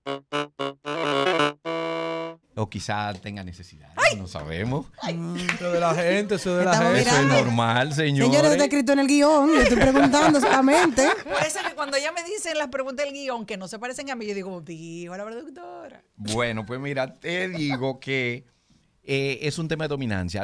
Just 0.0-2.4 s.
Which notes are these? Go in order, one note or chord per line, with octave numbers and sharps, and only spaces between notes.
C#3
D3
C#3
D3
E3
D3
C#3
F#3
E3
D3
E3